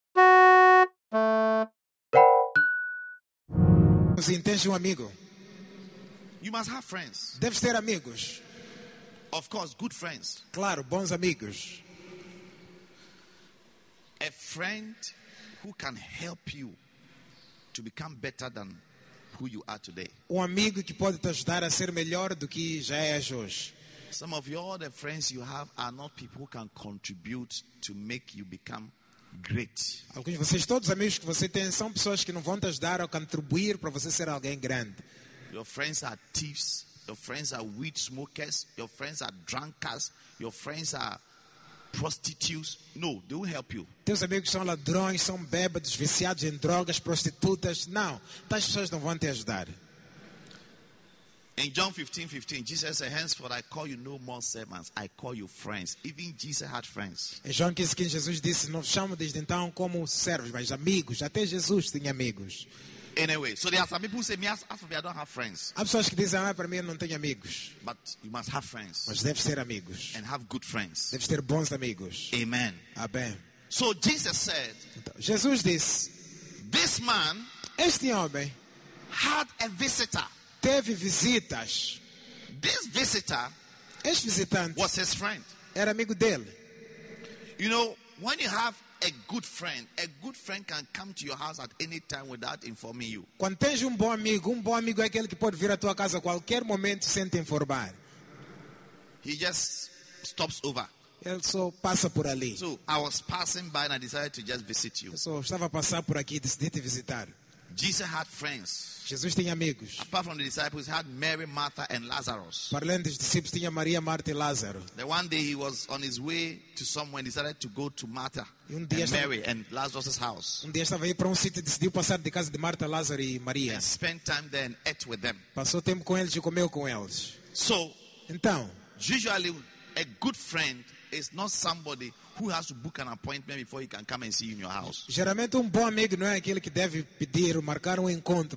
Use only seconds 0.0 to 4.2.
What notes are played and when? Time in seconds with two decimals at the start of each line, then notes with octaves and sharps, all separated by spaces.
0.17 F#4
1.13 A3
2.13 A#4 C5 D5 F#5 G5 B5
2.56 F#6
3.50 G#1 F2 A#2 D#3 F3 F#3